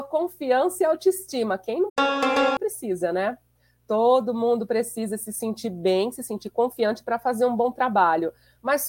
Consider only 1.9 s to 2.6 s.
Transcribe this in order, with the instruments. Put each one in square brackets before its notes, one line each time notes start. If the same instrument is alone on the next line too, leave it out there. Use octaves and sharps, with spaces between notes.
[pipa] C#4
C4
C#4